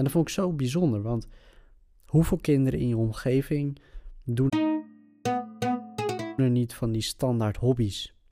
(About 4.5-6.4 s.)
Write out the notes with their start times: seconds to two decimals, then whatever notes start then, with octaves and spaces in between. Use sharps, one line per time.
4.53 D#4
5.25 B3
5.62 B3
5.98 G#4
6.09 F#4
6.19 E4